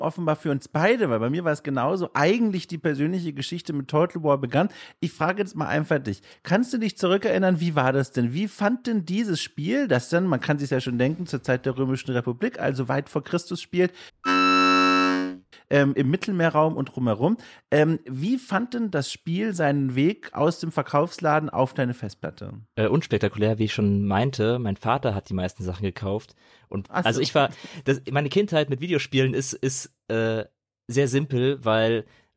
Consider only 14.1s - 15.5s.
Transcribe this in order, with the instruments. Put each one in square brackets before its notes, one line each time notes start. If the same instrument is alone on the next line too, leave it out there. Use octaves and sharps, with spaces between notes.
[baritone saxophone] F#2 [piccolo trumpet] E6